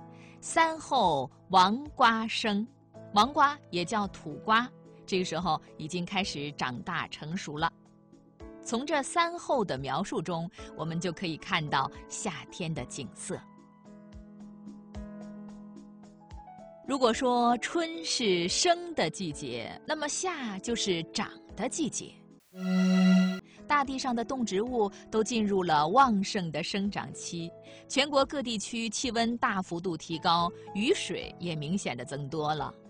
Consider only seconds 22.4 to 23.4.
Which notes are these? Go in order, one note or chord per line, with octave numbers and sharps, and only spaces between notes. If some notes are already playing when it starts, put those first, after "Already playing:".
F#3 E5 F6 B6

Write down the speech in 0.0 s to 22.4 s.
三后王瓜生，王瓜也叫土瓜，这个时候已经开始长大成熟了。从这三后的描述中，我们就可以看到夏天的景色。如果说春是生的季节，那么夏就是长的季节。